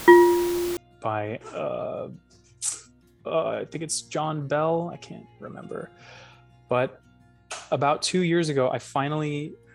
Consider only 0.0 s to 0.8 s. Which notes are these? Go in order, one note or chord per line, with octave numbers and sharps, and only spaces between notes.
F4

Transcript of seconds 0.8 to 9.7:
by uh, uh, I think it's John Bell. I can't remember, but about two years ago, I finally